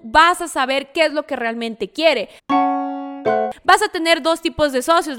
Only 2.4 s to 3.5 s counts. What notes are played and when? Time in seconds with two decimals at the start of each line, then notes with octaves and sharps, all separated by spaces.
2.49 C#4 F#5 A5 C#6
3.25 A3 C5 F#5 C6 F#6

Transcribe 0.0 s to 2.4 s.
vas a saber qué es lo que realmente quiere.